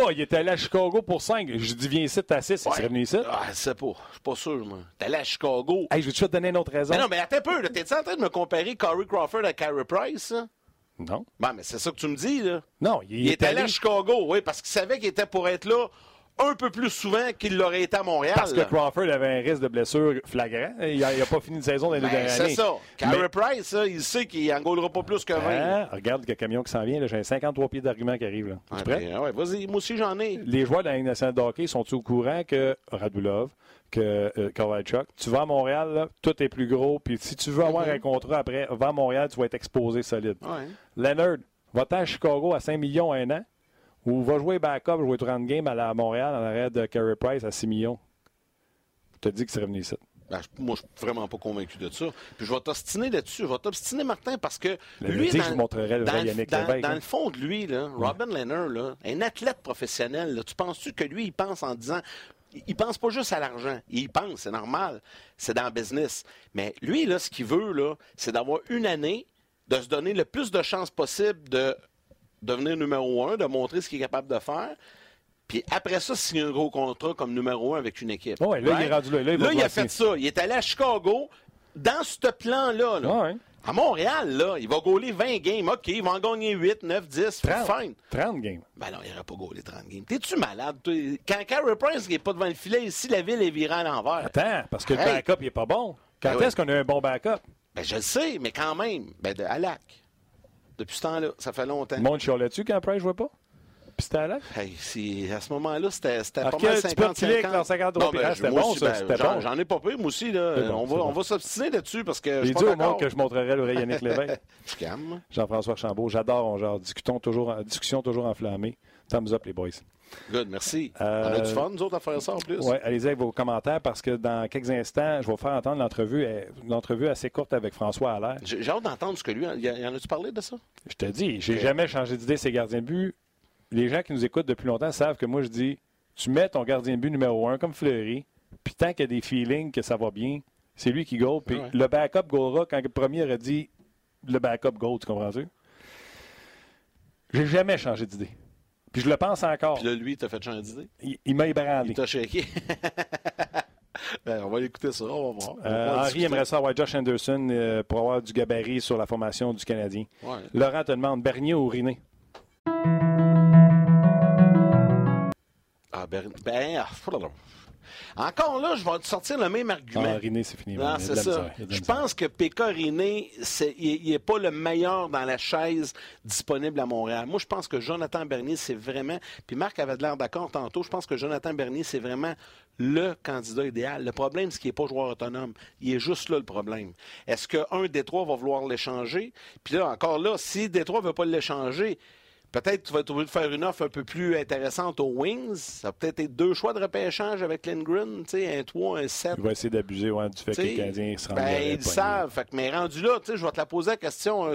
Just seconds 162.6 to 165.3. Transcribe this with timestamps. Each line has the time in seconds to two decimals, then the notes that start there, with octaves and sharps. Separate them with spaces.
162.66 E4
162.84 E3
163.00 E3
163.18 E4
163.35 E4
163.53 E3
163.70 E3
163.87 E3
164.03 F#3
164.21 F#3
164.38 F#3
164.54 E4
164.72 B2
164.89 B2
165.06 C#4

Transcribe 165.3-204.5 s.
Ah, ben, ben, ah. Encore là, je vais te sortir le même argument. Ah, Riné, c'est fini. Non, c'est ça. Je pense que Péka Riné, il n'est pas le meilleur dans la chaise disponible à Montréal. Moi, je pense que Jonathan Bernier, c'est vraiment. Puis Marc avait de l'air d'accord tantôt. Je pense que Jonathan Bernier, c'est vraiment le candidat idéal. Le problème, c'est qu'il n'est pas joueur autonome. Il est juste là le problème. Est-ce qu'un des trois va vouloir l'échanger? Puis là, encore là, si Détroit ne veut pas l'échanger, Peut-être que tu vas être obligé de faire une offre un peu plus intéressante aux Wings. Ça va peut-être être deux choix de repêchage avec Lindgren, tu sais, un 3, un 7. Il va essayer d'abuser ouais, du fait que les Canadiens se rendent Ben, ils le savent. Fait que, mais rendu là, tu sais, je vais te la poser la question, un